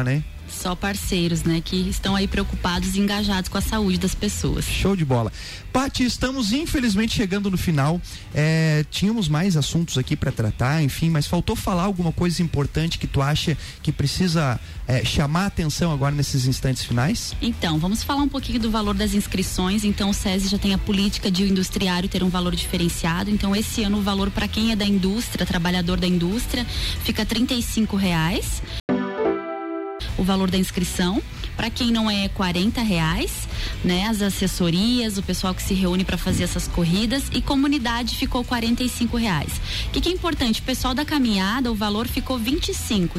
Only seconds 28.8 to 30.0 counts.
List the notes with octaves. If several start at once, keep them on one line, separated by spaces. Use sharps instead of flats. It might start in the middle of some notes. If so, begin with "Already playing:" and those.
G3 B3
A4
E4 G4